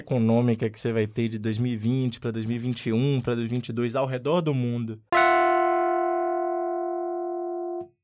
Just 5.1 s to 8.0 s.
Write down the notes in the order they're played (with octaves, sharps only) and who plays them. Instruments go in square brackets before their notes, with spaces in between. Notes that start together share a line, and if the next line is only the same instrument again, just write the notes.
[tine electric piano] F4 E5 F#5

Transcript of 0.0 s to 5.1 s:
econômica que você vai ter de 2020 para 2021 para 2022 ao redor do mundo,